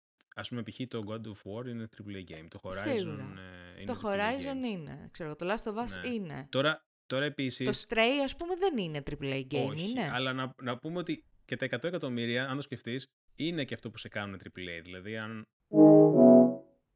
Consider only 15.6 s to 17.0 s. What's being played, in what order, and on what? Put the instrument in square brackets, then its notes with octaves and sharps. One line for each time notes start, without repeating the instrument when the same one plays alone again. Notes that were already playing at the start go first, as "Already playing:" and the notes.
[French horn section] D#3 G#3 D#4
C#3 F#3 B3 E4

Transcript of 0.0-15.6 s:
ας πούμε, π.χ. το God of War είναι triple A game. Το Horizon ε, είναι Το Horizon είναι. Ξέρω, το Last of Us ναι. είναι. Τώρα, τώρα επίσης... Το Stray, ας πούμε, δεν είναι triple A game, Όχι, είναι; αλλά να, να πούμε ότι και τα 100 εκατομμύρια, αν το σκεφτείς, είναι και αυτό που σε κάνουν AAA. Δηλαδή, αν...